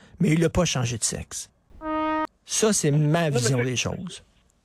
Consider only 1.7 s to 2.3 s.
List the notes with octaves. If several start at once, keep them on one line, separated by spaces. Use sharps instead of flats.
D#4